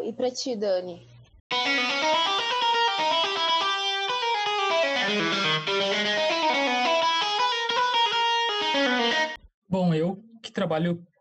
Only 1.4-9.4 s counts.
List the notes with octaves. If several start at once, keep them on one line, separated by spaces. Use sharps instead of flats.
B3
C#4
B3
C#4
D#4
E4
G4
A#4
B4
A#4
A#4
G4
D#4
E4
G4
E4
E4
G4
B4
A#4
G#4
G#4
G4
E4
C#4
B3
G3
G#3
E3
G3
D#3
G3
G3
G#3
G#3
D#4
E4
D#4
B3
C#4
B3
E4
E4
G#4
B4
A#4
A#4
B4
A#4
G#4
A#4
G#4
D#4
C#4
B3
A#3
D#4